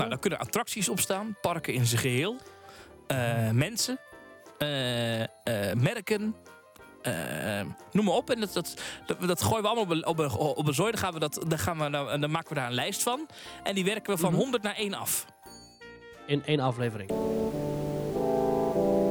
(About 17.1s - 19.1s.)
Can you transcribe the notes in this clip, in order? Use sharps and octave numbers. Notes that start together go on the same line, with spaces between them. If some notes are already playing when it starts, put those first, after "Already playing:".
Already playing: F#2 D3 A3 C#4
A1 G2 D3
C#3 E3 A3 E4 G4
C#3 E3 G3